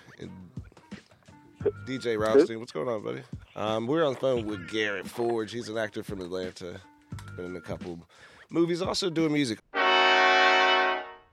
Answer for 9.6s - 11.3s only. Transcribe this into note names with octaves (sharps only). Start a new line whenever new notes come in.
A3 C#4 D#4 F#4 A#4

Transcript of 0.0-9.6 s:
And DJ Rothschild, what's going on, buddy? Um, we're on the phone with Garret Forge. He's an actor from Atlanta. Been in a couple movies, also doing music.